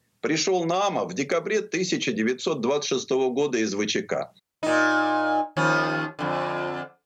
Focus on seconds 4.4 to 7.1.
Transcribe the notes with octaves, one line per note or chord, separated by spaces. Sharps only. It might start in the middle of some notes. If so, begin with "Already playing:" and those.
A#2 D#4
D#2 F3 C#4
F2 D3